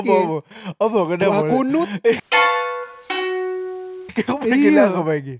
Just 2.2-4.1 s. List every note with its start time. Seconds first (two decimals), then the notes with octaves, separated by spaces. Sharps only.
2.32 B4 F5 A5 C#6
3.10 F#4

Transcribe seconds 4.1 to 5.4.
pengen Iya. apa lagi?